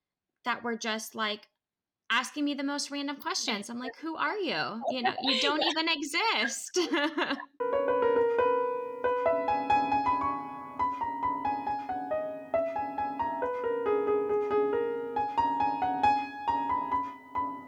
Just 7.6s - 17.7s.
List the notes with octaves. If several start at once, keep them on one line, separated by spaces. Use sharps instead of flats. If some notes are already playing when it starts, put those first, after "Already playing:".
Already playing: A#4 B4
C#5
B4
A#4
A#4
B4
B4
E5
G#5
G#5
G#5
B5
C#6
B5
A#5
B5
G#5
G#5
F#5
D#5
E5
G#5
G#5
A#5
B4
A#4
G#4
G#4
G#4
G#4
A#4
G#5
A#5
G#5
F#5
G#5
A#5
B5
B5
B5